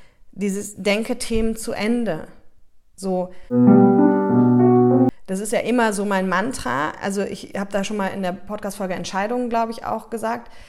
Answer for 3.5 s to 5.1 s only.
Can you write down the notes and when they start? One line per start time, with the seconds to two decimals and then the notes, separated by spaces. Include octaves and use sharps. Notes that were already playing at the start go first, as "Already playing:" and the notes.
Already playing: B2 B3
3.67 G3
3.98 D4
4.29 B2
4.59 F#4
4.91 C4